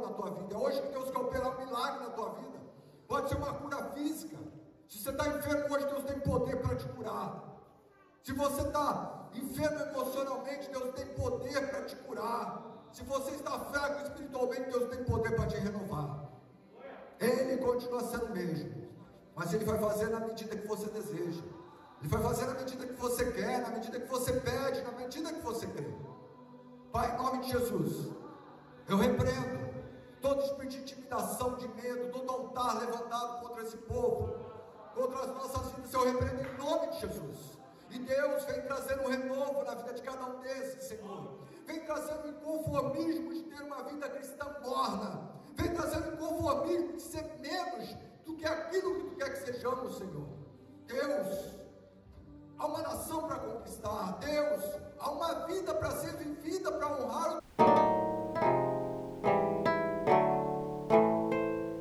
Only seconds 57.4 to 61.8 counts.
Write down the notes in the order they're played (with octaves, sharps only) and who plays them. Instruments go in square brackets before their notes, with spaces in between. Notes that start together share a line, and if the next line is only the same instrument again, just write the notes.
[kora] A2 F#3 A#3 D#4
D4
D#4
E4
C3 F3 G#3 D#4
G#2 E3 G3
E4
D3 F#3 A3
A2 E3 A3
C5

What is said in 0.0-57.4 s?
na tua vida, é hoje que Deus quer operar um milagre na tua vida. Pode ser uma cura física. Se você está enfermo hoje, Deus tem poder para te curar. Se você está enfermo emocionalmente, Deus tem poder para te curar. Se você está fraco espiritualmente, Deus tem poder para te renovar. Ele continua sendo o mesmo, mas Ele vai fazer na medida que você deseja. Ele vai fazer na medida que você quer, na medida que você pede, na medida que você crê. Pai, em nome de Jesus, eu repreendo todo espírito de intimidação, de medo, todo altar levantado contra esse povo, contra as nossas vidas, eu repreendo em nome de Jesus. E Deus vem trazendo um renovo na vida de cada um desses, Senhor. Vem trazendo um inconformismo de ter uma vida cristã morna. Vem trazendo um inconformismo de ser menos do que aquilo que tu quer que sejamos, Senhor. Deus, há uma nação para conquistar. Deus, há uma vida para ser vivida, para honrar